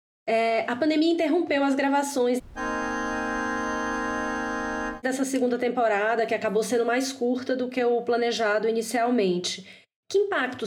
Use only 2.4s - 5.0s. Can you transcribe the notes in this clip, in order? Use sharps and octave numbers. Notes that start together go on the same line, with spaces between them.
A#3 C4 D#4 D#5 G#5 G6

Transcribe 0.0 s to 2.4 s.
É, a pandemia interrompeu as gravações